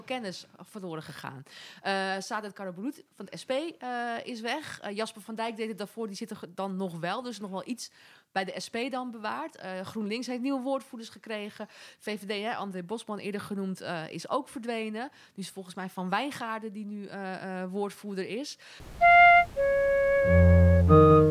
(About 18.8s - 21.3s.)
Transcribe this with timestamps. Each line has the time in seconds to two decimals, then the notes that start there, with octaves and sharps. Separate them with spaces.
19.01 F5
19.57 C#5
20.25 F2
20.89 D#3 D#6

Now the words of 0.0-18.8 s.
kennis verloren gegaan. Eh Sadat Karabulut van de SP eh, is weg. Jasper van Dijk deed het daarvoor, die zit er dan nog wel. Dus nog wel iets bij de SP dan bewaard. Eh, GroenLinks heeft nieuwe woordvoerders gekregen. VVD, hè, André Bosman eerder genoemd, eh, is ook verdwenen. Nu is volgens mij Van Wijngaarden die nu eh, woordvoerder is.